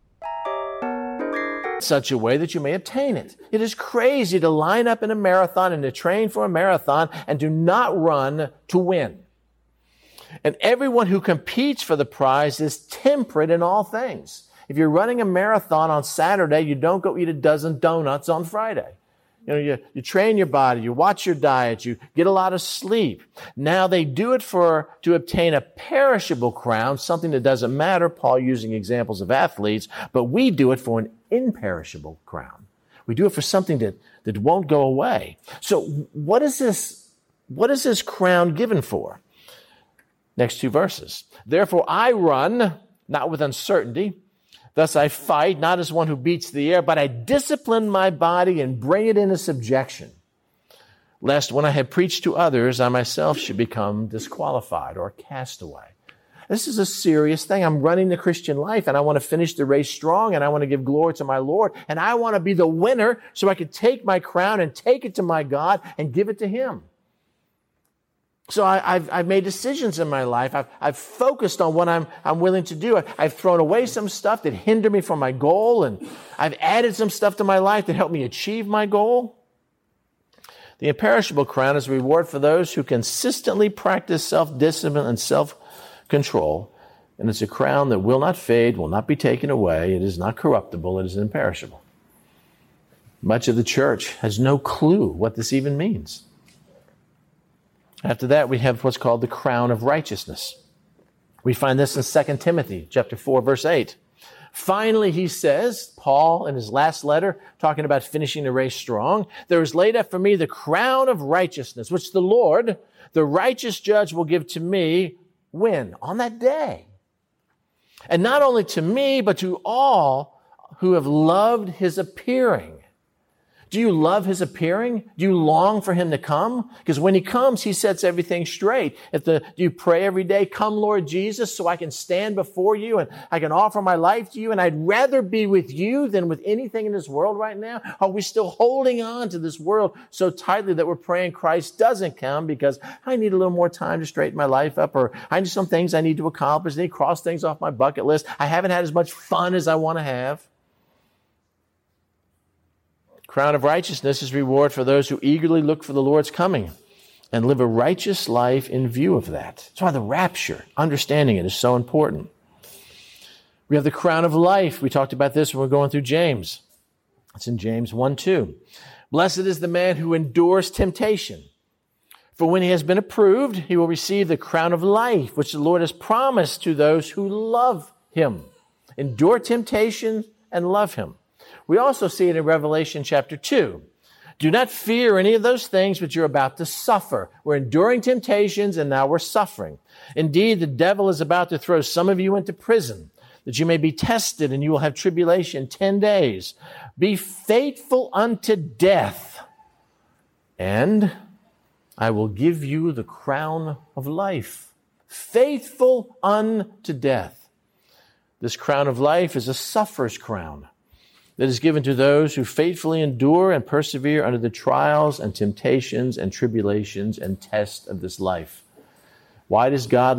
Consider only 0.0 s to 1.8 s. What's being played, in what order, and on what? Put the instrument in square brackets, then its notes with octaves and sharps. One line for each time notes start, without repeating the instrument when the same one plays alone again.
[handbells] E5 G#5 A#5
G4 C#5 D#5 E5 D6
B3 A#4 C#5 F#5 A5
D4 E4 G#4 A#4 C5 D#5
D6 G#6 A#6 C7
F#4 A4 A#4 F#5 G5 A#6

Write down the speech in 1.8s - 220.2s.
such a way that you may obtain it. It is crazy to line up in a marathon and to train for a marathon and do not run to win. And everyone who competes for the prize is temperate in all things. If you're running a marathon on Saturday, you don't go eat a dozen donuts on Friday. You know, you, you train your body, you watch your diet, you get a lot of sleep. Now they do it for, to obtain a perishable crown, something that doesn't matter, Paul using examples of athletes, but we do it for an imperishable crown. We do it for something that, that won't go away. So what is this, what is this crown given for? Next two verses. Therefore I run, not with uncertainty, Thus I fight, not as one who beats the air, but I discipline my body and bring it into subjection, lest when I have preached to others, I myself should become disqualified or cast away. This is a serious thing. I'm running the Christian life and I want to finish the race strong and I want to give glory to my Lord and I want to be the winner so I can take my crown and take it to my God and give it to Him. So I, have I've made decisions in my life. I've, I've focused on what I'm, I'm willing to do. I've thrown away some stuff that hindered me from my goal, and I've added some stuff to my life that helped me achieve my goal. The imperishable crown is a reward for those who consistently practice self-discipline and self-control. And it's a crown that will not fade, will not be taken away. It is not corruptible. It is imperishable. Much of the church has no clue what this even means. After that, we have what's called the crown of righteousness. We find this in 2 Timothy chapter 4 verse 8. Finally, he says, Paul in his last letter, talking about finishing the race strong, there is laid up for me the crown of righteousness, which the Lord, the righteous judge, will give to me when? On that day. And not only to me, but to all who have loved his appearing. Do you love his appearing? Do you long for him to come? Because when he comes, he sets everything straight. If the, do you pray every day, come Lord Jesus, so I can stand before you and I can offer my life to you and I'd rather be with you than with anything in this world right now? Are we still holding on to this world so tightly that we're praying Christ doesn't come because I need a little more time to straighten my life up or I need some things I need to accomplish. I need to cross things off my bucket list. I haven't had as much fun as I want to have. Crown of righteousness is reward for those who eagerly look for the Lord's coming and live a righteous life in view of that. That's why the rapture, understanding it, is so important. We have the crown of life. We talked about this when we we're going through James. It's in James 1 2. Blessed is the man who endures temptation. For when he has been approved, he will receive the crown of life, which the Lord has promised to those who love him. Endure temptation and love him. We also see it in Revelation chapter 2. Do not fear any of those things which you're about to suffer. We're enduring temptations and now we're suffering. Indeed, the devil is about to throw some of you into prison that you may be tested and you will have tribulation 10 days. Be faithful unto death and I will give you the crown of life. Faithful unto death. This crown of life is a sufferer's crown that is given to those who faithfully endure and persevere under the trials and temptations and tribulations and tests of this life. Why does God